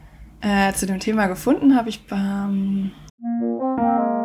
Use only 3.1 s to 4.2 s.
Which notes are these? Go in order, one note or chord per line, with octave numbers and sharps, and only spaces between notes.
A#3
A#2
C4
A#3 C4
G#3